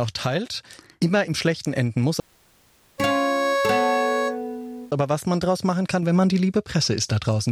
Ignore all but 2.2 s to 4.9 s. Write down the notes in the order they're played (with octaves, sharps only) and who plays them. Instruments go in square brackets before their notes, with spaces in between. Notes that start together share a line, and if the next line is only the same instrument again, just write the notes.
[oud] C#4 F4 [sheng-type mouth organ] C#5
[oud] B3 A4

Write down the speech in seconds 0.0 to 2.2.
auch teilt, immer im Schlechten enden muss.